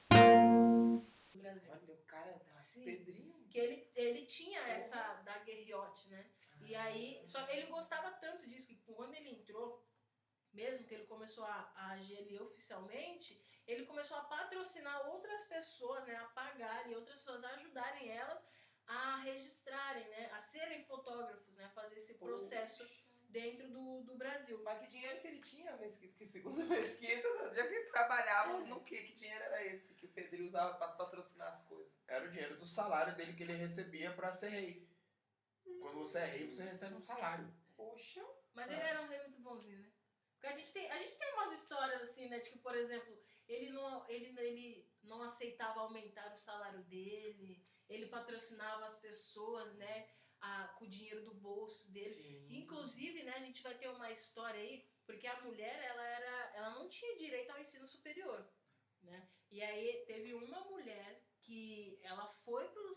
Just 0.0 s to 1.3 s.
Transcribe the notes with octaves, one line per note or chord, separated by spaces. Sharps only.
A#3 F4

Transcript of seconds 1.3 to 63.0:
Brasil. Olha, o cara tá Sim. Pedrinho. Que ele, ele tinha essa da guerriote, né? E aí, só que ele gostava tanto disso que quando ele entrou, mesmo que ele começou a, a agir ali oficialmente, ele começou a patrocinar outras pessoas, né, a pagarem outras pessoas, a ajudarem elas a registrarem, né, a serem fotógrafos, né, a fazer esse processo dentro do, do Brasil. Mas que dinheiro que ele tinha, Mesquita? Que segundo a Mesquita, no dia que ele trabalhava, É. no que? Que dinheiro era esse que o Pedrinho usava pra patrocinar as coisas? Era o dinheiro do salário dele que ele recebia pra ser rei. Quando você é rei, você recebe um salário. Poxa. Mas É. ele era um rei muito bonzinho, né? Porque a gente tem, a gente tem umas histórias assim, né? De que, por exemplo, ele não, ele, ele não aceitava aumentar o salário dele, ele patrocinava as pessoas, né? A, com o dinheiro do bolso dele. Sim. Inclusive, né, a gente vai ter uma história aí, porque a mulher, ela era, ela não tinha direito ao ensino superior, né? E aí teve uma mulher que ela foi para os